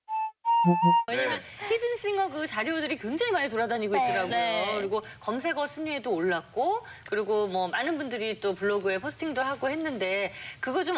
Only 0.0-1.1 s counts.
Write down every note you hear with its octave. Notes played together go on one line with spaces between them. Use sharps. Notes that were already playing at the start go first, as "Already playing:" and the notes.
A5
A#5
F3 A5
F3 A#5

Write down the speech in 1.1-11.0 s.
왜냐면 히든싱어 그 자료들이 굉장히 많이 돌아다니고 네. 있더라고요. 네. 그리고 검색어 순위에도 올랐고 그리고 뭐 많은 분들이 또 블로그에 포스팅도 하고 했는데 그거 좀